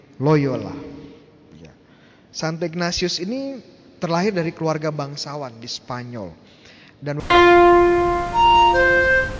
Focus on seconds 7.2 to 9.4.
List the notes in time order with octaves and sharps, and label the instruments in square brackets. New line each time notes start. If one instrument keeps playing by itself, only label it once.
[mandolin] F4
[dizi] A#5
C5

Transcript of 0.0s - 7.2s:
Loyola. Ya. Santo Ignatius ini terlahir dari keluarga bangsawan di Spanyol. Dan